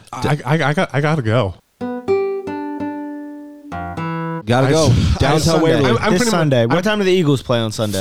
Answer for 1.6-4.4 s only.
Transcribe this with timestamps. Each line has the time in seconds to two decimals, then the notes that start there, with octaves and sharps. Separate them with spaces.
1.81 B3
2.08 G4
2.47 D4
2.80 D4
3.72 F2
3.97 E3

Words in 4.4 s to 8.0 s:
Gotta I- go downtown Sunday. Waverly. I'm- I'm this pretty much- Sunday. what I'm- time do the Eagles play on Sunday?